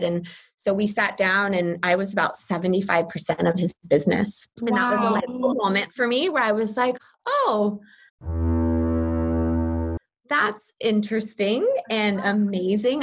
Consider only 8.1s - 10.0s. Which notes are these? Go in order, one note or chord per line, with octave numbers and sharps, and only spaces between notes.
E2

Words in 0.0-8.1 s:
And so we sat down and I was about 75% of his business. And that was a moment for me where I was like, oh,